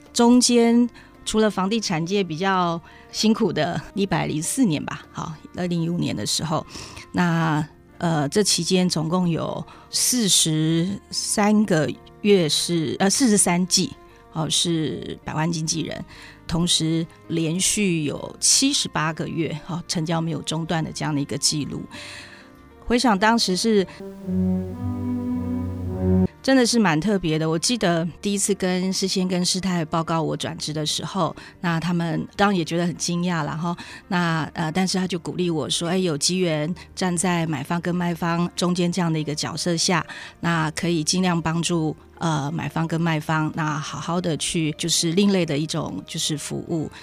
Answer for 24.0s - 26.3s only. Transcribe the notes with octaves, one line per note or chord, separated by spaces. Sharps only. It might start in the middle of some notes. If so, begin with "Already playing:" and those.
Already playing: G3
F#2 F#3
G2 B3
F#2
F#2 F#3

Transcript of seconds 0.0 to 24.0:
中间除了房地产界比较辛苦的一百零四年吧，好，二零一五年的时候，那呃这期间总共有四十三个月是呃四十三季，哦是百万经纪人。同时，连续有七十八个月，哈，成交没有中断的这样的一个记录。回想当时是